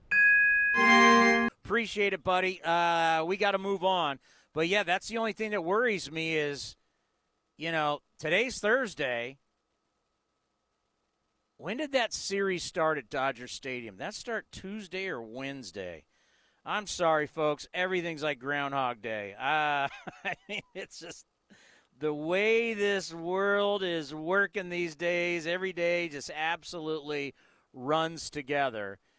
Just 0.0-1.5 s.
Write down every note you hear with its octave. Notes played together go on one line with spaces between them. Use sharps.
G#6 D#7
A#3 G4 C6